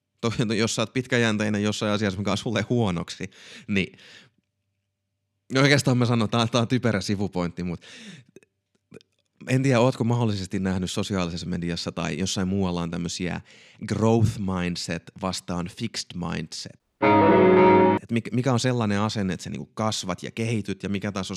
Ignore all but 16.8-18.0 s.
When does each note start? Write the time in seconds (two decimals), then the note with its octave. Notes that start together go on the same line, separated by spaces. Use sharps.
17.02 G#2 C#3
17.21 E3
17.29 C#3 F#3
17.56 G#2 C#3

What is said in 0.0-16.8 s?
Toki, jos sä oot pitkäjänteinen jossain asiassa, mikä on sulle huonoksi, niin no oikeastaan mä sanon, että tämä on typerä sivupointti, mutta en tiedä, ootko mahdollisesti nähnyt sosiaalisessa mediassa tai jossain muualla on tämmöisiä growth mindset vastaan fixed mindset.